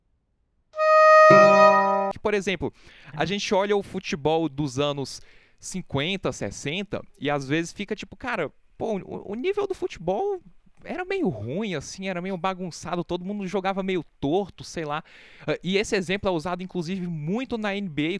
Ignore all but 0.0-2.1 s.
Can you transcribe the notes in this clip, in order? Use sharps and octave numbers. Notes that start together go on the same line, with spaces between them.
D#5
G3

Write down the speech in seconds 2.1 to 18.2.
que, por exemplo, a gente olha o futebol dos anos 50, 60 e às vezes fica tipo, cara, pô, o nível do futebol era meio ruim, assim, era meio bagunçado, todo mundo jogava meio torto, sei lá. Ah, e esse exemplo é usado, inclusive, muito na NBA